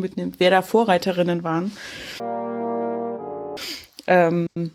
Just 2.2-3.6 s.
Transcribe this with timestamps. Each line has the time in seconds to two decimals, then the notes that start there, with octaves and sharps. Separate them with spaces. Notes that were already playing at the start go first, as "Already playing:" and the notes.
Already playing: A#2 G3 A#3
2.57 E4
3.17 F#2 D3 F#3 G#4